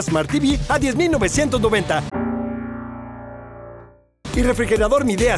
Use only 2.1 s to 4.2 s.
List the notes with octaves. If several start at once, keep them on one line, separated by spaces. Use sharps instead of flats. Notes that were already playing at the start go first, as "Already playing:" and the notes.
A#1 F2 A#2 G4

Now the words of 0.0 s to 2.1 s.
Smart TV a 10.990